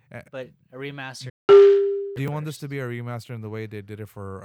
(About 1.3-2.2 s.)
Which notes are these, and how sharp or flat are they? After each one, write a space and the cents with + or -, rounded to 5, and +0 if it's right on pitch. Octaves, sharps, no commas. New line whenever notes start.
G4 +30